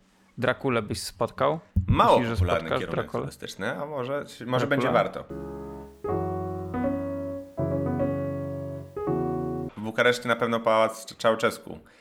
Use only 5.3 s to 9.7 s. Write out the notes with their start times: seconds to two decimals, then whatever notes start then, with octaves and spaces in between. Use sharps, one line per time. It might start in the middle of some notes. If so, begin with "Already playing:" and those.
Already playing: C#2 C#3 E3 G#4
6.04 G#4
6.08 F#2 E3 F#4
6.74 B3
6.84 C#4
7.57 F#2 C#3 E3 E4
7.71 C#4
7.86 B3
8.00 C#4
8.96 G#4
9.07 E2 C#3 E3 F#4